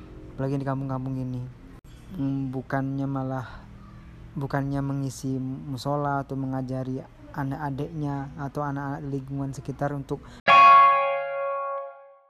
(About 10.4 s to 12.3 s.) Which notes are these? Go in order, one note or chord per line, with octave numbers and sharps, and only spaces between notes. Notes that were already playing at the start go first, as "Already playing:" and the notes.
C#5 F5 G5 G#5 C#6